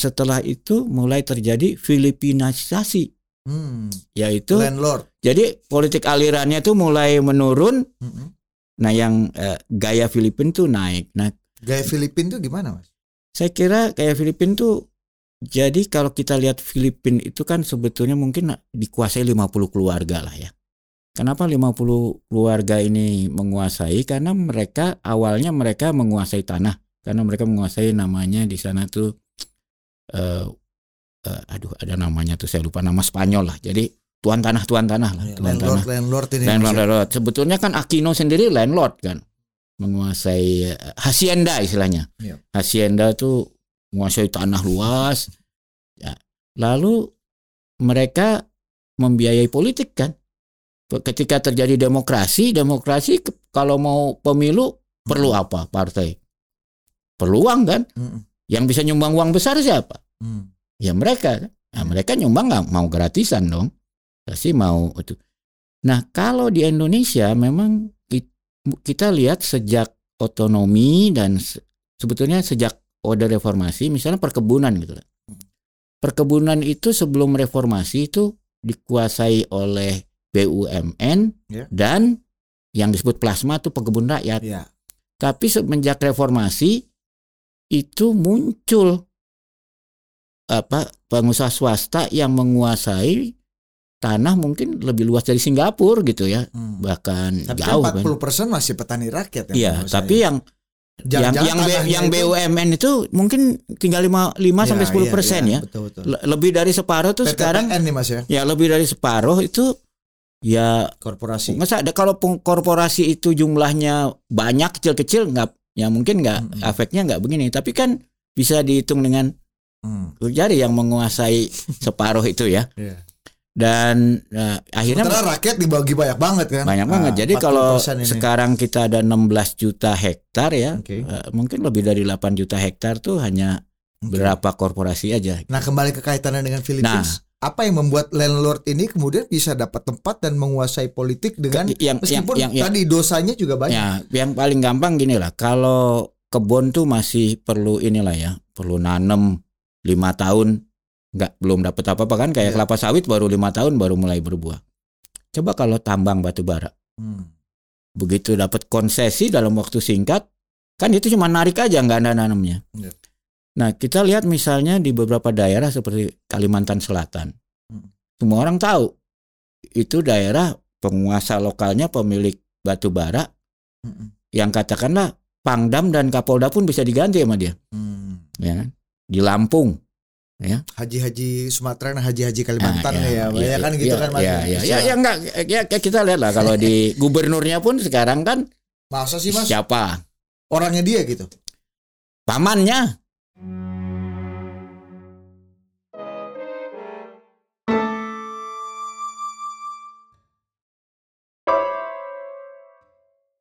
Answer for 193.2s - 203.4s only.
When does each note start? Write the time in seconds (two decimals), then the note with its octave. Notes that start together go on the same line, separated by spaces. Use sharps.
193.38 F#2 F#3
195.94 E2 C#3 G#3 B4 D#5
196.34 D4 D#4 C5
196.72 G3 A3 G#4 A#4
197.68 A3 A4 D6
201.47 C5 C#5 E5 B5 D6